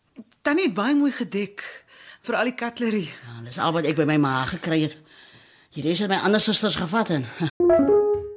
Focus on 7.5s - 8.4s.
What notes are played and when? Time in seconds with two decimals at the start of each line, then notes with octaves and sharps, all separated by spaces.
7.60 F4
7.70 E5
7.79 C#4
7.89 G#4